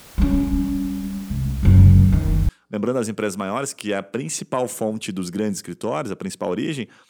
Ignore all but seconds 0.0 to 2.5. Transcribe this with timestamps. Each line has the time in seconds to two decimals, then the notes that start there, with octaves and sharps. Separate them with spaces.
0.18 G3 C#4
1.30 C2
1.63 F#1 F#2
2.12 D#3